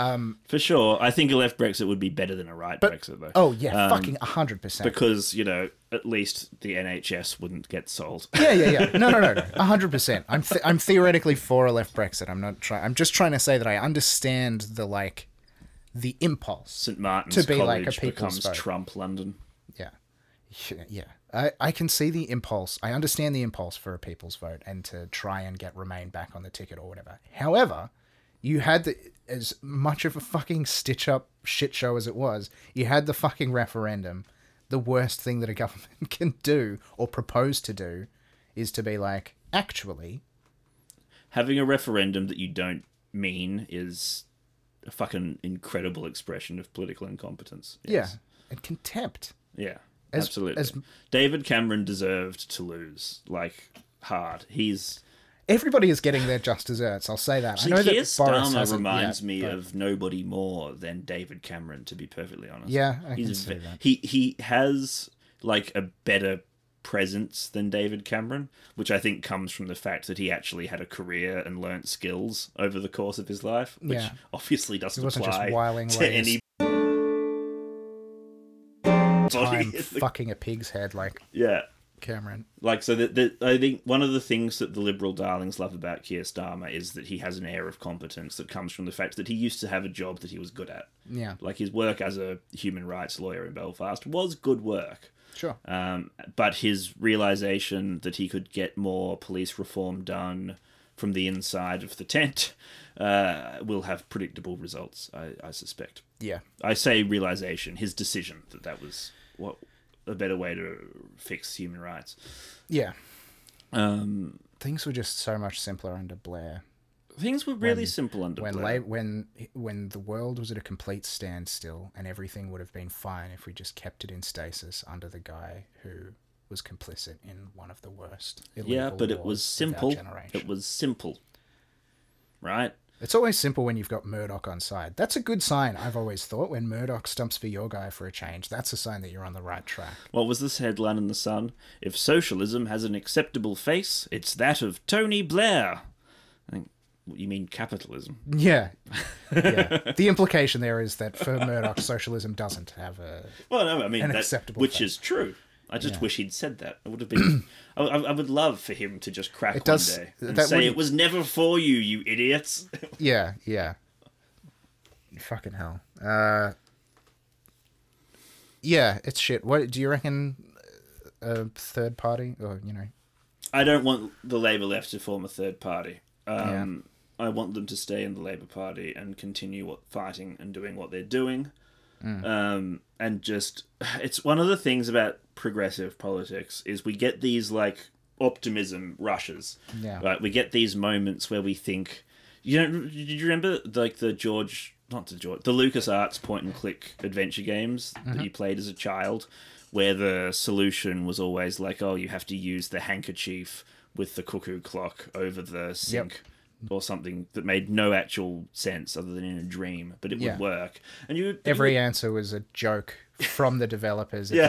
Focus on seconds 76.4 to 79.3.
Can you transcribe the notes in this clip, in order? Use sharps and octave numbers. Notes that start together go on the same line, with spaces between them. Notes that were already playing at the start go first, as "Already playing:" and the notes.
A3 D4
F3 C4 D#4 G#4 C5 D5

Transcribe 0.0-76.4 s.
For sure. I think a left Brexit would be better than a right But Brexit, though. oh yeah, Um, fucking hundred percent. Because, you know, at least the NHS wouldn't get sold. Yeah, yeah, yeah. No, no, no, no. hundred percent. I'm th- I'm theoretically for a left Brexit. I'm not trying. I'm just trying to say that I understand the like, the impulse. St. Martin's To be College like a people's becomes vote. Trump London. Yeah. Yeah, Yeah. I, I can see the impulse. I understand the impulse for a people's vote and to try and get Remain back on the ticket or whatever. However, you had the, as much of a fucking stitch up shit show as it was, you had the fucking referendum. The worst thing that a government can do or propose to do is to be like, actually, Having a referendum that you don't mean is a fucking incredible expression of political incompetence. Yes. yeah, and contempt. Yeah, As- absolutely. as- David Cameron deserved to lose, like hard. He's Everybody is getting their just desserts. I'll say that. I know Keir that Starmer reminds yet, me but- of nobody more than David Cameron, to be perfectly honest. Yeah, I He's can see that. He he has like a better presence than David Cameron, which I think comes from the fact that he actually had a career and learnt skills over the course of his life, which Yeah. obviously doesn't He wasn't apply just whiling to anybody.